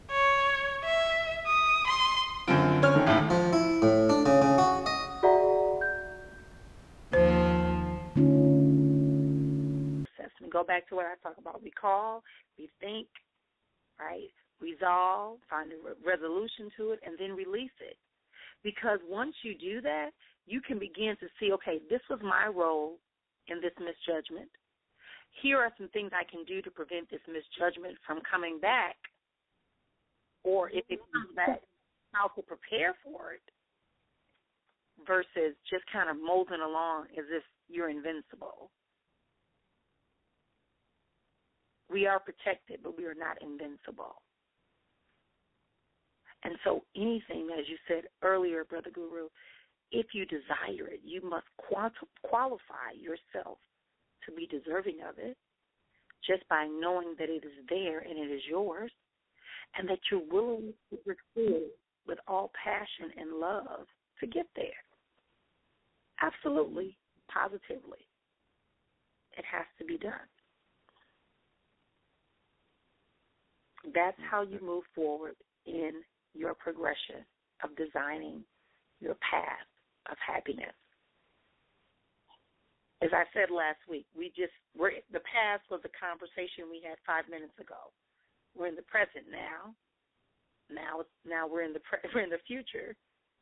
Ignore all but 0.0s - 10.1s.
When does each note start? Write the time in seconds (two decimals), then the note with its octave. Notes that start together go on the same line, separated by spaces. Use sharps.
0.11 C#5
0.84 E5
1.47 D#6
1.87 C6
2.48 F#2 D3 F3 C4 F4 D7
2.82 C#4 C#5 F6
2.95 D#3 E3 A3
3.06 A1 D#2 A2
3.30 F3
3.53 E4
3.82 A2
4.09 D4
4.26 C#3
4.42 C#3
4.58 F#4
4.86 D#5
5.23 F#4 G#4 D5 E5 F#5 A#5
5.81 G6
7.13 D#2 F3 C5
8.16 D3 A3 C#4 D#4 F4